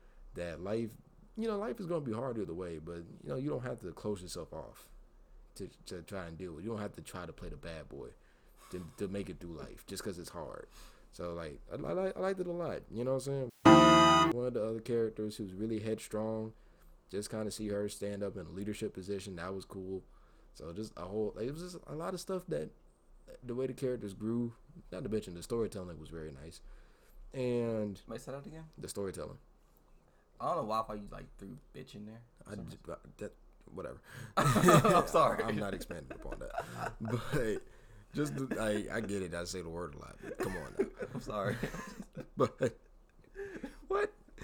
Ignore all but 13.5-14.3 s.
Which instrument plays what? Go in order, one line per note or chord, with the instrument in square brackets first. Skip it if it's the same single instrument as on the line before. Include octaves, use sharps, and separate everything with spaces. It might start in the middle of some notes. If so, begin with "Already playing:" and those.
[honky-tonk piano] D#2 D#3 F3 [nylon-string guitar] E4 [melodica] B5 D#6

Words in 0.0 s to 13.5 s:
that life, you know, life is going to be hard either way. But you know, you don't have to close yourself off to, to try and deal with. You don't have to try to play the bad boy to, to make it through life just because it's hard. So like I, I, I liked it a lot. You know what I'm saying?